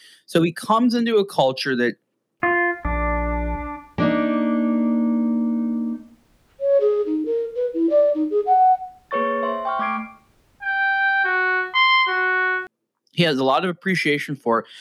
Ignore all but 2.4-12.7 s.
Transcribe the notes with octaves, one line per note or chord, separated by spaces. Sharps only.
F4
A#1 D4
A#3 D4 D#4
C#5
G#4
D#4
A#4
B4
E4
D5
D#4
G#4
F#5
A#3 G#4 B4 C#5 C#6 A6
C5 E5 C6
G5 C#6 F6
A3 D6 F6 G#6 C7 D7
G5
F#4
C6
F#4